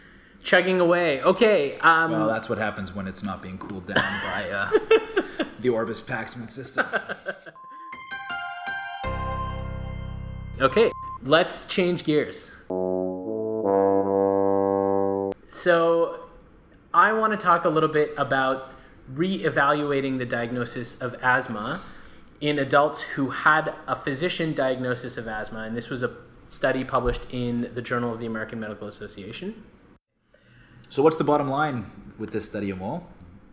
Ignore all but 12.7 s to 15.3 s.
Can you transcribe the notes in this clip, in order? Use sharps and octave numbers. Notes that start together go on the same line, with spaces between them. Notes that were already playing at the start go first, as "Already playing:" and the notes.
Already playing: F#2
A2
G2
G2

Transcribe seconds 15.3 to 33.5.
So, I want to talk a little bit about re-evaluating the diagnosis of asthma in adults who had a physician diagnosis of asthma, and this was a study published in the Journal of the American Medical Association. So, what's the bottom line with this study, Amol?